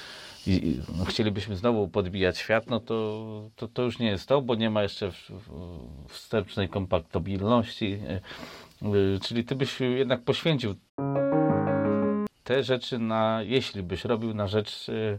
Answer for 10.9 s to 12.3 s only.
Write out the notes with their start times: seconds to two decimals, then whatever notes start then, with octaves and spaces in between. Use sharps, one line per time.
10.98 C#3
11.16 C#4
11.32 D#3
11.50 G#2
11.67 C#4
11.85 G#3
12.02 G#3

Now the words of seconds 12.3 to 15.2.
te rzeczy na, jeśli byś robił na rzecz